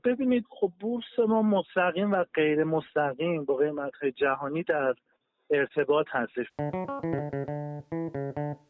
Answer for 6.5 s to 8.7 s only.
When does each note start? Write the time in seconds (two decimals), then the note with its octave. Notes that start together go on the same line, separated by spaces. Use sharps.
6.59 D3
6.73 F#3
6.88 C#4
7.03 E3
7.13 C#3
7.18 D3
7.33 C#3
7.48 D3
7.92 E3
8.14 C#3
8.37 D3